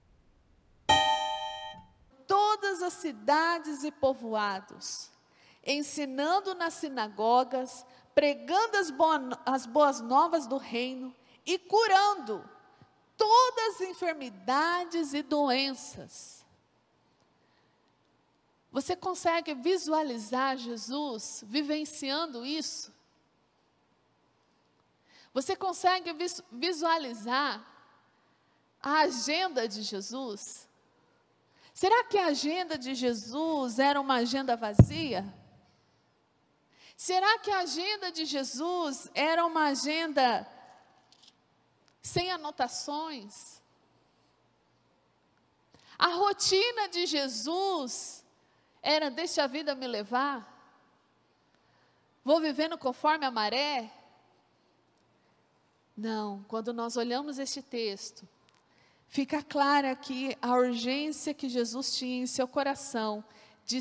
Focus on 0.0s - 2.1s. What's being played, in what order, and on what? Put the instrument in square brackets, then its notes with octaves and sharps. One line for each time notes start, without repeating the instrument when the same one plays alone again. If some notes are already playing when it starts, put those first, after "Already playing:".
[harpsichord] D#5 G5 [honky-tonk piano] A5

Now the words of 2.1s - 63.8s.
todas as cidades e povoados, ensinando nas sinagogas, pregando as, as boas novas do reino e curando todas as enfermidades e doenças. Você consegue visualizar Jesus vivenciando isso? Você consegue visualizar a agenda de Jesus? Será que a agenda de Jesus era uma agenda vazia? Será que a agenda de Jesus era uma agenda sem anotações? A rotina de Jesus era: deixa a vida me levar, vou vivendo conforme a maré? Não, quando nós olhamos este texto, fica clara aqui a urgência que Jesus tinha em seu coração de